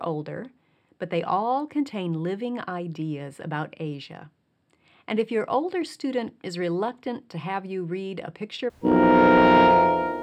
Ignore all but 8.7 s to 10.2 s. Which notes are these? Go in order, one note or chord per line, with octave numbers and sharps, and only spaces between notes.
B1 F2 E3 A#4